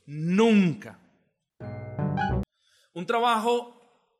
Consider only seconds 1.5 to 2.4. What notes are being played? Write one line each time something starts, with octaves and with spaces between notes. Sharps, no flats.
B1 G#2 C7
G2 D3 F#3
G5 G#5 F#6
C2 B2 F#3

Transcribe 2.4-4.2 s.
Un trabajo